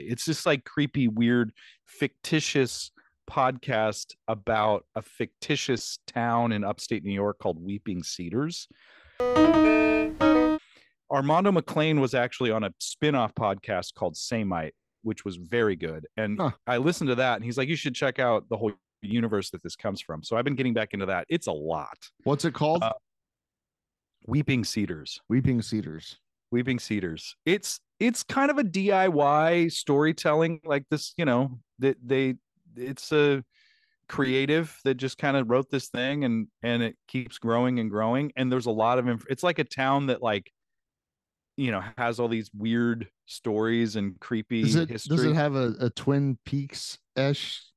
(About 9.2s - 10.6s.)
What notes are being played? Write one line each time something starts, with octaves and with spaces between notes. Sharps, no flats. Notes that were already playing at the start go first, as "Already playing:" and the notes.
Already playing: B3
D#4
E4
D#4
A3
C#4 D#4
B3